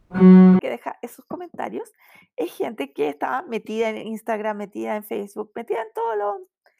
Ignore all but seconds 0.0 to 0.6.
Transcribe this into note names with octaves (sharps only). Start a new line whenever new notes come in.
F#3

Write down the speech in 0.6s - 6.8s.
que deja esos comentarios es gente que está metida en Instagram, metida en Facebook, metida en todos los,